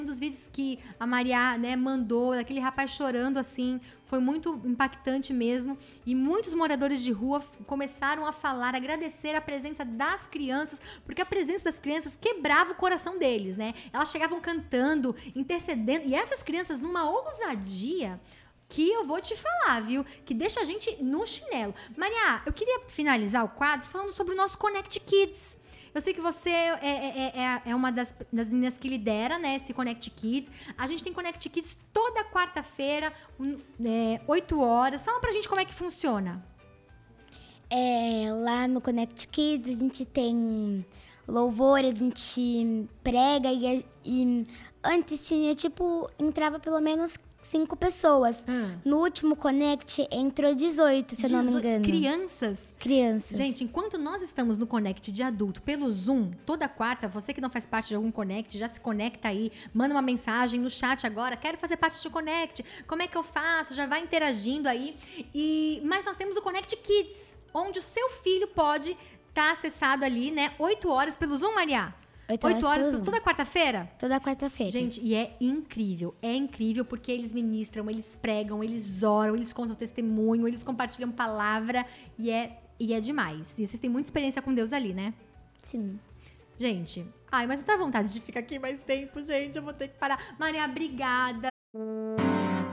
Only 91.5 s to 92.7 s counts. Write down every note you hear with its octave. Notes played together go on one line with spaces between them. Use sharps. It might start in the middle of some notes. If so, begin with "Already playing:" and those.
A3
G2 F#3 C4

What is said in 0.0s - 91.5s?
um dos vídeos que a Maria, né, mandou, daquele rapaz chorando assim, foi muito impactante mesmo. E muitos moradores de rua começaram a falar, agradecer a presença das crianças, porque a presença das crianças quebrava o coração deles, né? Elas chegavam cantando, intercedendo. E essas crianças, numa ousadia que eu vou te falar, viu? Que deixa a gente no chinelo. Maria, eu queria finalizar o quadro falando sobre o nosso Connect Kids. Eu sei que você é, é- é- é uma das, das meninas que lidera, né, esse Connect Kids. A gente tem Connect Kids toda quarta-feira, um, é, 8 horas. Fala pra gente como é que funciona. É, lá no Connect Kids a gente tem louvor, a gente prega e, e antes tinha tipo, entrava pelo menos cinco pessoas. Hum. No último Connect entrou 18, se eu não me Dezo- engano. Crianças Crianças. Gente, enquanto nós estamos no Connect de adulto pelo Zoom, toda quarta, você que não faz parte de algum Connect, já se conecta aí, manda uma mensagem no chat agora, quero fazer parte do Connect, como é que eu faço? Já vai interagindo aí. E Mas nós temos o Connect Kids, onde o seu filho pode estar acessado ali, né? 8 horas pelo Zoom, Maria? Oito 8 horas horas, pelo Zoom. toda quarta-feira? Toda quarta-feira. Gente, e é incrível, é incrível porque eles ministram, eles pregam, eles oram, eles contam testemunho, eles compartilham palavra e é, e é demais. E vocês têm muita experiência com Deus ali, né? Sim. Gente, ai, mas não dá vontade de ficar aqui mais tempo, gente. Eu vou ter que parar. Maria, obrigada,